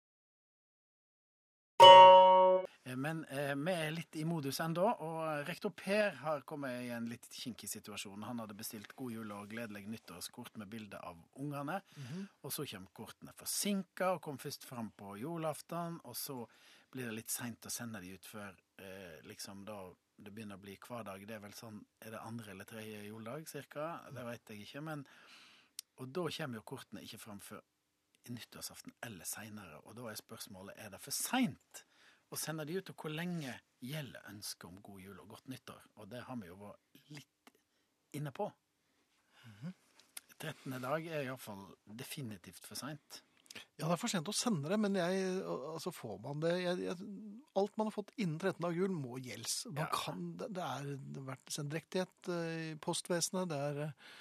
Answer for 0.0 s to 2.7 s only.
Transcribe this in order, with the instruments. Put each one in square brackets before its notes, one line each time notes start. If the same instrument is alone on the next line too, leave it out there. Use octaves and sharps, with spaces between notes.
[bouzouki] F#3 C#5 [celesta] A#5 F#7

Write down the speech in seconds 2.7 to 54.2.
Eh, Men eh, vi er litt i modus ennå, og rektor Per har kommet i en litt kinkig situasjon. Han hadde bestilt god jul og gledelig nyttårskort med bilde av ungene. Og så kommer kortene forsinka og kom først fram på julaften. Og så blir det litt seint å sende de ut før eh, liksom da det begynner å bli hverdag. Det er vel sånn Er det andre eller tredje juledag cirka? Det vet jeg ikke. men og da kommer jo kortene ikke fram før nyttårsaften eller seinere. Og da er spørsmålet er det for seint å sender de ut, og hvor lenge gjelder ønsket om god jul og godt nyttår? Og det har vi jo vært litt inne på. 13. dag er iallfall definitivt for seint. Ja, det er for sent å sende det, men jeg, altså får man det jeg, jeg, Alt man har fått innen 13. dag jul, må gjelds. Man Ja. kan, det, det er vært sendrektighet eh, i postvesenet, det er eh,